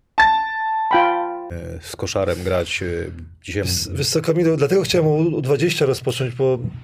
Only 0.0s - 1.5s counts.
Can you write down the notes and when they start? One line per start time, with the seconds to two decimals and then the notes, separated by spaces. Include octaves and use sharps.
0.18 A5 A6
0.91 F4 G5 B5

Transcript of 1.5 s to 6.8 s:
z koszarem grać. E, dzisiaj co, Kamilu, dlatego chciałem o U20 rozpocząć, bo...